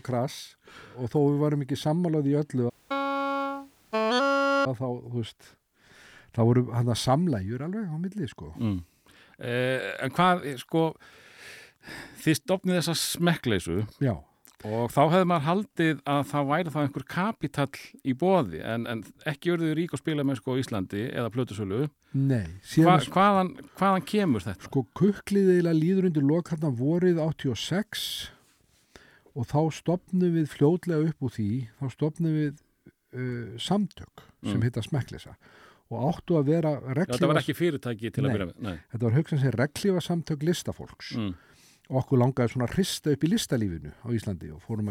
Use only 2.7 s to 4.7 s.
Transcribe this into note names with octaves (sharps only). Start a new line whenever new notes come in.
C#4
A3
B3
C#4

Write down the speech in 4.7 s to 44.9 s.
að þá, þú veist þá voru hann að samlægjur alveg á milli sko. Mm. Uh, en hvað, eh, sko, þið stopnið þessa smekkleysu Já, og þá hefði maður haldið að það væri þá einhver kapitall í bóði en, en ekki verður rík að spila með sko Íslandi eða plötusölu. nei Hva, síðan hvaðan, hvaðan kemur þetta? Sko kukklið eiginlega líður undir lokarna vorið 86 og þá stopnum við fljótlega upp úr því, þá stopnum við uh, samtök sem Mm. heita smekklisa og áttu að vera Já, reglífa, þetta var ekki fyrirtæki til Nei. að byrja með. Nei. þetta var hugsan sem reglífa samtök listafólks Mm. Og okkur langaði svona að hrista upp í listalífinu á Íslandi og fórum